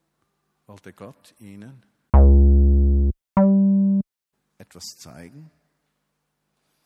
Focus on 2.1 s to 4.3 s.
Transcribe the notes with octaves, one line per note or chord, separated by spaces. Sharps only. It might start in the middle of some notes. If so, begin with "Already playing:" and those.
C#2
G3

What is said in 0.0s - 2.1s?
Wollte Gott ihnen